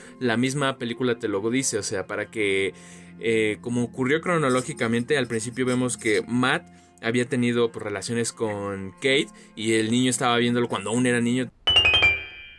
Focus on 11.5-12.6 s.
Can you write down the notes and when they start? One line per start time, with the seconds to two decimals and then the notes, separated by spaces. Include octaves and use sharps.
11.67 F#7
11.76 F7
11.85 D#7
11.94 G7
12.03 D7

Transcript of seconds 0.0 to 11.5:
la misma película te lo dice, o sea, para que, eh, como ocurrió cronológicamente, al principio vemos que Matt había tenido pues, relaciones con Kate y el niño estaba viéndolo cuando aún era niño